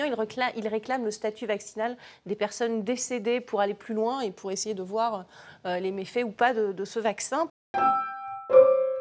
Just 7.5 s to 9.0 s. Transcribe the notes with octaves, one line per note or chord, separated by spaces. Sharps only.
G5 E6
C5 C#5 D6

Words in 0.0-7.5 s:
Il, il, réclame le statut vaccinal des personnes décédées pour aller plus loin et pour essayer de voir euh, les méfaits ou pas de, ce vaccin.